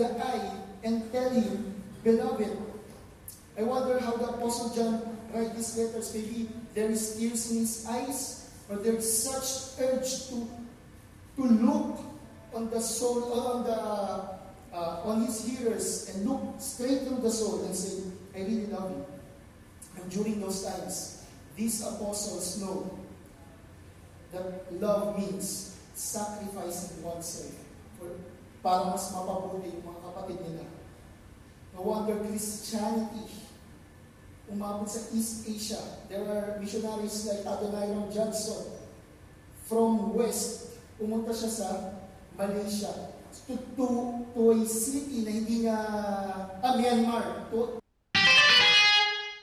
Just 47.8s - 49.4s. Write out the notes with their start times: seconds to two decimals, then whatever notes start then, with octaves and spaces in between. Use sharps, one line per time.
48.15 G4
48.27 C5
48.38 D5
48.50 B4
48.61 G#4